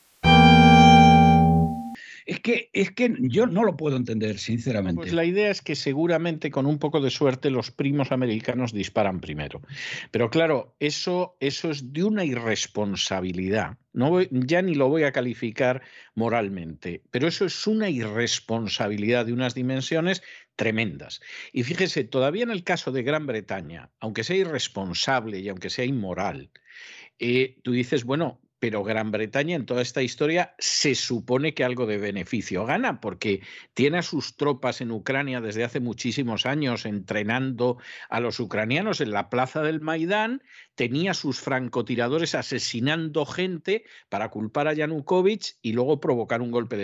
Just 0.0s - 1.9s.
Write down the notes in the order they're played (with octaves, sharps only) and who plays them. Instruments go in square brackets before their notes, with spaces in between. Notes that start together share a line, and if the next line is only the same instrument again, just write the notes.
[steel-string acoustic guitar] E2 [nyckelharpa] A#3 G5